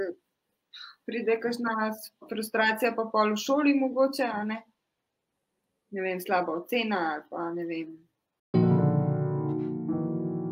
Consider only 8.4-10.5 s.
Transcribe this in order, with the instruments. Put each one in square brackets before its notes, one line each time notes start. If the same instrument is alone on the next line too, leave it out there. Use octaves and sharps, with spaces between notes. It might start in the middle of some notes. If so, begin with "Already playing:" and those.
[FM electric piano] A#2 F3 A#3 D#4 F#4 [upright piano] D#3
[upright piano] D3
C#3
D3
E3
D#3